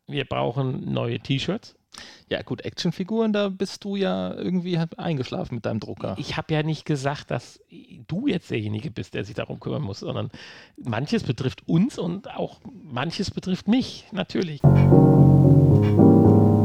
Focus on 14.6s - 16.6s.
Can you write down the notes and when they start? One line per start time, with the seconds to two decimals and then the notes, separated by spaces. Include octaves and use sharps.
14.64 F#1
14.91 F#2 D#3
15.18 F#1
15.44 F#2 D#3
15.71 G#2
15.97 E3 G3 A#3 C#4
16.25 G#2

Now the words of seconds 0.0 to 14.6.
Wir brauchen neue T-Shirts. Ja, gut, Actionfiguren, da bist du ja irgendwie eingeschlafen mit deinem Drucker. Ich habe ja nicht gesagt, dass du jetzt derjenige bist, der sich darum kümmern muss, sondern manches betrifft uns und auch manches betrifft mich, natürlich.